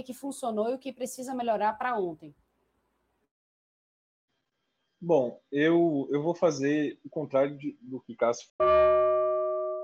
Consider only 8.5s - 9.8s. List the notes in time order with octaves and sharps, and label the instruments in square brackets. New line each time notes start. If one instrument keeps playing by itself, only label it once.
[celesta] F#4 D#5 D6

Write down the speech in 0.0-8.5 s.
que funcionou e o que precisa melhorar para ontem? Bom, eu, eu vou fazer o contrário de, do que Cássio